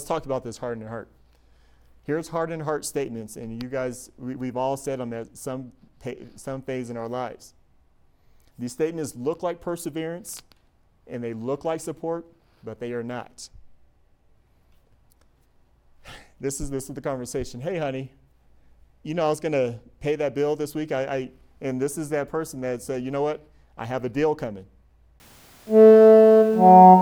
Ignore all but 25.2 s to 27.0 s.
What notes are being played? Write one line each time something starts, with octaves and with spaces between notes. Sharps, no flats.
A3
F#3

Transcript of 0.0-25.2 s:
talk about this hardened heart. Here's hardened heart statements, and you guys, we, have all said them at some, some phase in our lives. These statements look like perseverance and they look like support, but they are not. This is this is the conversation. Hey, honey, you know I was gonna pay that bill this week. I, I and this is that person that said, you know what? I have a deal coming.